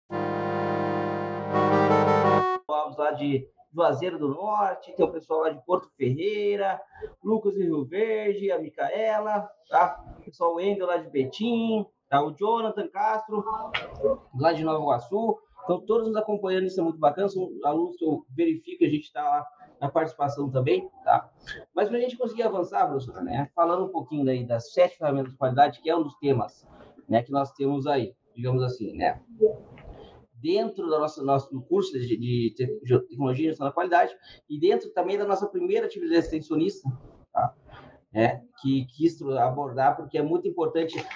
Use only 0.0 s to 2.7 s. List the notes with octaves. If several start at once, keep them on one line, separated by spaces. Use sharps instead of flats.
G#2 D#3 G3 F4
F#4
G4
A4
A4
F#4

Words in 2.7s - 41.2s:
Alves lá de Juazeiro do Norte, tem o pessoal lá de Porto Ferreira, Lucas de Rio Verde, a Micaela, tá? O pessoal Wendel lá de Betim, tá? o Jonathan Castro, lá de Nova Iguaçu. Então, todos nos acompanhando, isso é muito bacana. São alunos que eu verifico a gente está lá na participação também, tá? Mas para a gente conseguir avançar, professora, né? Falando um pouquinho daí das sete ferramentas de qualidade, que é um dos temas, né? Que nós temos aí, digamos assim, né? dentro do nosso, nosso curso de, de tecnologia e gestão da qualidade e dentro também da nossa primeira atividade extensionista, tá? É, que quis abordar, porque é muito importante,